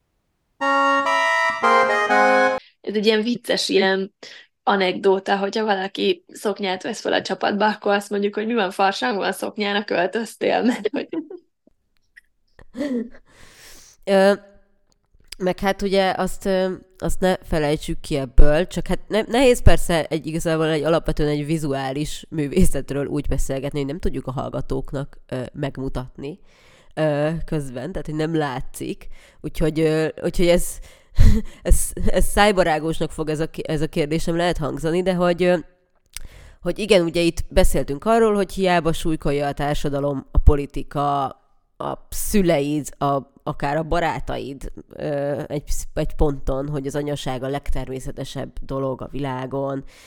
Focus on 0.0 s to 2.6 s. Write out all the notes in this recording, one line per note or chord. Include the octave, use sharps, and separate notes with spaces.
C#4 A#5
E5 A#5 B5 D6
A#3 G#4 A#4 C5 G5 C6
G#4 D#5
G#3 C4 F#5 G#5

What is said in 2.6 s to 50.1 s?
ez egy ilyen vicces, ilyen anekdóta, hogyha valaki szoknyát vesz fel a csapatba, akkor azt mondjuk, hogy mi van farsangban szoknyának öltöztél, mert hogy... Ö, meg hát ugye azt, azt ne felejtsük ki ebből, csak hát ne, nehéz persze egy igazából egy alapvetően egy vizuális művészetről úgy beszélgetni, hogy nem tudjuk a hallgatóknak ö, megmutatni ö, közben, tehát hogy nem látszik, úgyhogy, ö, úgyhogy ez ez, ez szájbarágosnak fog ez a, ez a kérdésem lehet hangzani, de hogy, hogy igen, ugye itt beszéltünk arról, hogy hiába súlykolja a társadalom, a politika, a szüleid, a, akár a barátaid ö, egy, egy ponton, hogy az anyaság a legtermészetesebb dolog a világon,